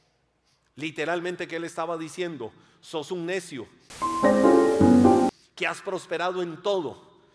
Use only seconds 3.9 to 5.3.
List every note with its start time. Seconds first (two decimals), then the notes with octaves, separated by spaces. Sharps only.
4.02 C6
4.22 G#3 C4 D5 A#6
4.43 C#4 F4 G4 A4
4.80 G1 B3 C#4
5.03 C4 D4 F4 G4 G5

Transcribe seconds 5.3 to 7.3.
que has prosperado en todo,